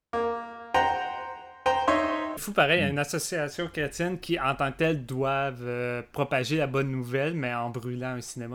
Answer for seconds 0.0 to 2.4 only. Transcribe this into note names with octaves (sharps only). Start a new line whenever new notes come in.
A#3
C5 F#5 G5 A#5
C5 G5 A#5
D#4 C#5 E5 C6